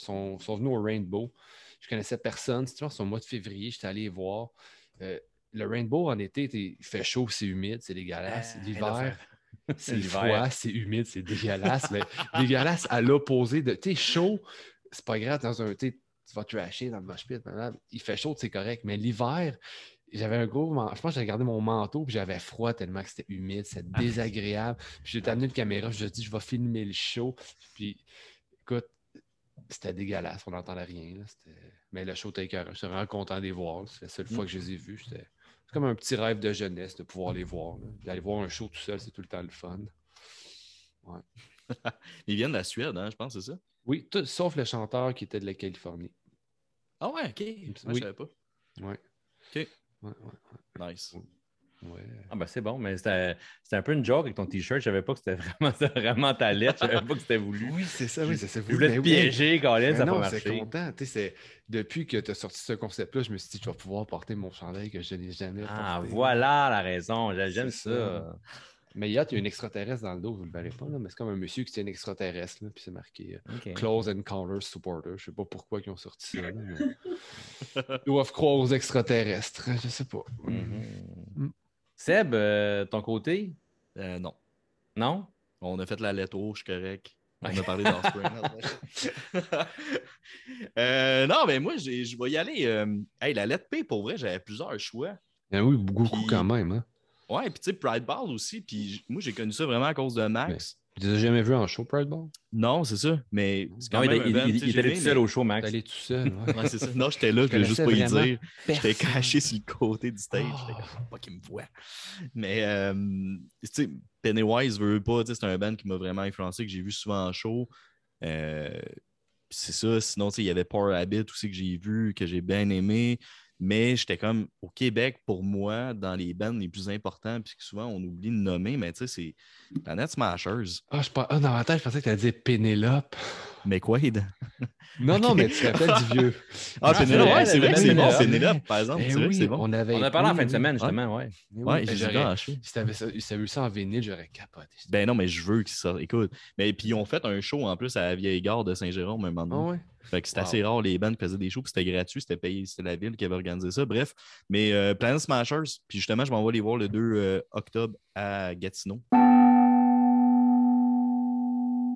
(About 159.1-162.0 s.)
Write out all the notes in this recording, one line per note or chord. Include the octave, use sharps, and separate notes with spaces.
B3 F#5 G5 A5